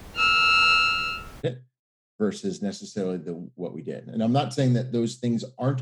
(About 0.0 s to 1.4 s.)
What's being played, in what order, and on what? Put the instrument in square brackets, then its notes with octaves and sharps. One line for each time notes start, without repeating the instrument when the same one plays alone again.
[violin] E6 F6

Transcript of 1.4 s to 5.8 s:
it versus necessarily the what we did. And I'm not saying that those things aren't